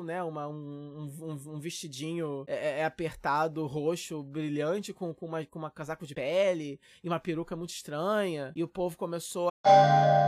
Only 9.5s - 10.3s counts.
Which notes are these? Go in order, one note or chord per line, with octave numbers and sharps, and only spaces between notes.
D3 G#3 C4 D#4 G4 G5
F5
D#5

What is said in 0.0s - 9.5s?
né? Uma, um, um, um vestidinho é, é, é, apertado, roxo, brilhante, com, com, uma, com uma casaco de pele e uma peruca muito estranha. E o povo começou